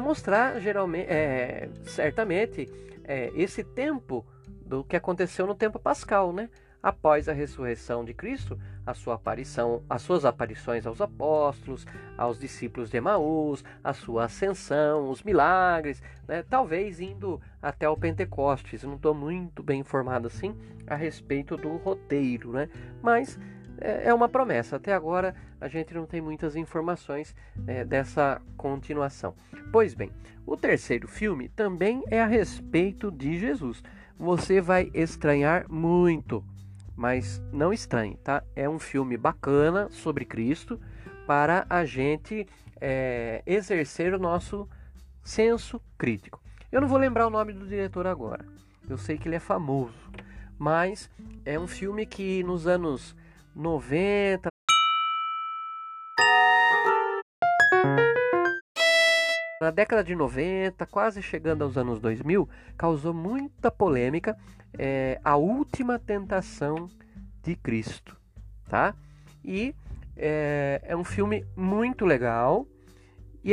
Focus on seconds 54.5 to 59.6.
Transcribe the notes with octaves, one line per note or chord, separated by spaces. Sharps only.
E6 D7 F#7
B3 G#4 A#5 D#6 A6 F7
G#4 A#4 D6
G4 A4 A#4
F5
G#6
F#4
C#3
A#4
B4
F4
G6
E5